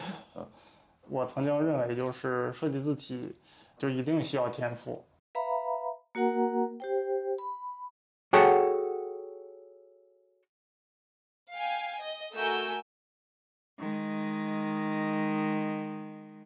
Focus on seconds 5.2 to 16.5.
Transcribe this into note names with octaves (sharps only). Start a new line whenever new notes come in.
B4 E5 F5 A#5 B5
A#3 F#4 A#4 F#5 A#5
G4 C5 G5
B5
F#4 G#4 A4 C#5 F#5 G5
F5 G5 G#5
D#5
A3 F#4 A#4 G#5 E6 G6
D#3 G#3